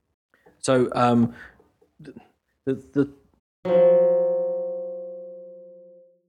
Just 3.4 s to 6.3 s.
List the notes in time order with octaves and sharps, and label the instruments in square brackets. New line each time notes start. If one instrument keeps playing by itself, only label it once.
[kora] F3 F#3